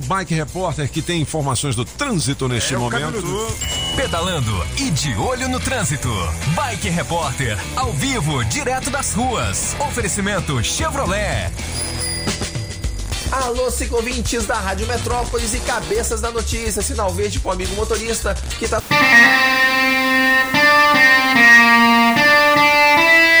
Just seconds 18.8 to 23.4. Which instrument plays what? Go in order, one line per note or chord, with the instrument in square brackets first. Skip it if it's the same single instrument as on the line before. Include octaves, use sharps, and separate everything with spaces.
[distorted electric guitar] D4
C4
A#3
C4
D4
C4
A#3
D4
D4
E4